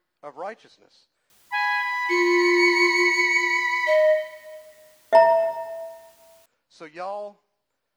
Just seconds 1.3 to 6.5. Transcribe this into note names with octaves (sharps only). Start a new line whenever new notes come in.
G#5 B5
F4 C#7
D#5
E5 A#5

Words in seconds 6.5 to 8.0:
So y'all,